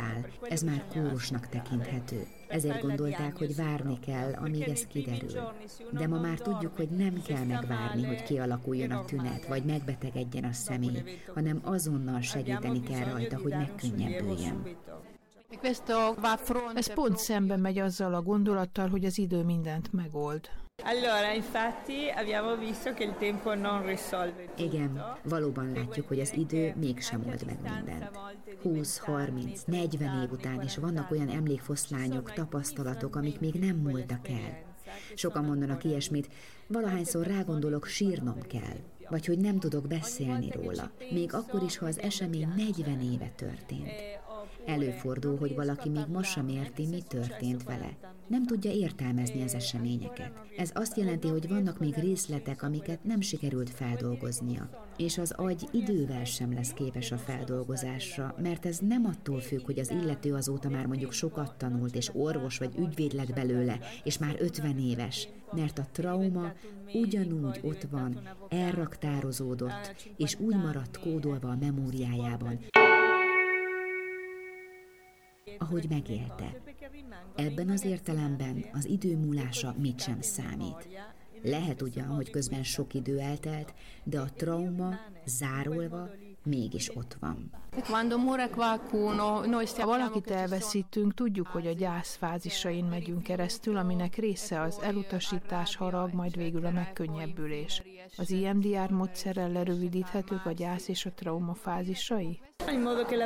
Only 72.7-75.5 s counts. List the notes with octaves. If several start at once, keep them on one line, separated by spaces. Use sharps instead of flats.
F#4 A4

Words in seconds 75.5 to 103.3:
ahogy megélte. Ebben az értelemben az idő múlása mit sem számít. Lehet ugyan, hogy közben sok idő eltelt, de a trauma zárolva mégis ott van. Ha valakit elveszítünk, tudjuk, hogy a gyász fázisain megyünk keresztül, aminek része az elutasítás, harag, majd végül a megkönnyebbülés. Az IMDR módszerrel lerövidíthetők a gyász és a trauma fázisai?